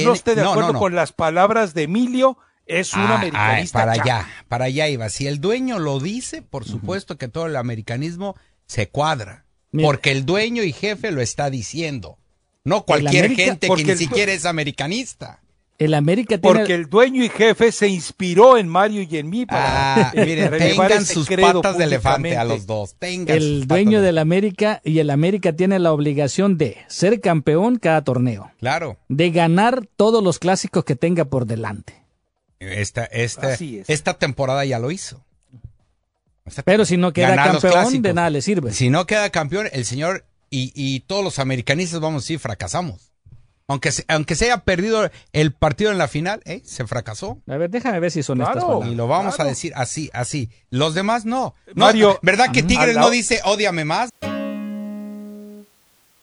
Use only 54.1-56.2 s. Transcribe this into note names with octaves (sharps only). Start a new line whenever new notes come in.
G#3 C#4 D#4